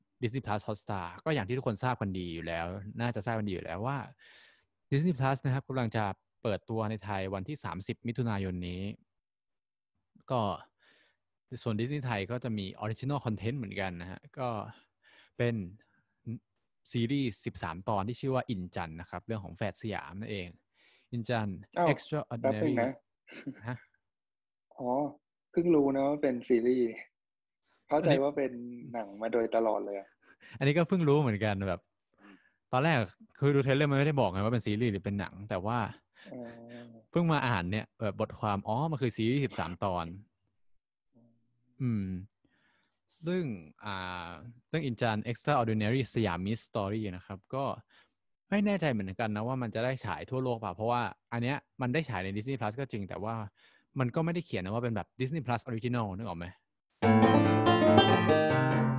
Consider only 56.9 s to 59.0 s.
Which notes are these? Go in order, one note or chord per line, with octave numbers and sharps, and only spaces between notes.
A2 A#3
F3 C4
D4
A2
F3 F4
D#4
A2
G4
F3
G4
D#3
C3
D2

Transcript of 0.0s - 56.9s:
Disney Plus Hotstar ก็อย่างที่ทุกคนทราบกันดีอยู่แล้ว น่าจะทราบกันดีอยู่แล้วว่า Disney Plus นะครับกำลังจะ เปิดตัวในไทยวันที่ 30 มิถุนายนนี้ ก็ ส่วน Disney ไทยก็จะมี original content เหมือนกันนะฮะ ก็ เป็น ซีรีส์ 13 ตอนที่ชื่อว่าอินจันนะครับ เรื่องของแฝดสยามนั่นเอง อินจันอ้าว แป๊บนึ extraordinary ง นะฮะอ๋อเพิ่งรู้นะว่าเป็นซีรีส์เข้าใจอันนี้ว่าเป็นหนังมาโดยตลอดเลยอะอันนี้ก็เพิ่งรู้เหมือนกันแบบตอนแรก คือดู trailer มันไม่ได้บอกไงว่าเป็นซีรีส์หรือเป็นหนัง แต่ว่า อ๋อเพิ่งมาอ่านเนี่ยแบบบทความอ๋อมันคือซีรีส์สิบสามตอนอืมซึ่งอ่า ซึ่งอินจัน Extraordinary Siamese Story นะครับ ก็ ไม่แน่ใจเหมือนกันนะว่ามันจะได้ฉายทั่วโลกเปล่าเพราะว่า อันเนี้ยมันได้ฉายใน Disney Plus ก็จริงแต่ว่า มันก็ไม่ได้เขียนนะว่าเป็นแบบ Disney Plus Original นึกออกไหม